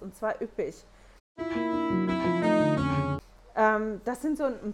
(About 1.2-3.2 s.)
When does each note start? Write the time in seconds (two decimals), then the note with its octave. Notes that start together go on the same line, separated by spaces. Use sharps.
1.38 E4 F4
1.55 A#3
1.73 D4
1.90 F#3
2.07 C4 E4
2.24 F3
2.42 A3 D#4
2.60 D3
2.76 F2 C#4
2.94 C#3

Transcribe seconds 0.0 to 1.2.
und zwar üppig.